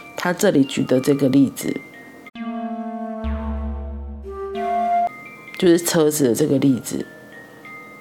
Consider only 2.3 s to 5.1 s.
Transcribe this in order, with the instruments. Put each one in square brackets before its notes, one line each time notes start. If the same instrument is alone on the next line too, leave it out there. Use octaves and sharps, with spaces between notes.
[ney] A3 [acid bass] A#3
[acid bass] C#2
[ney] G4
[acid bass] A3 [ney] F5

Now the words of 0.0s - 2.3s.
他这里举的这个例子。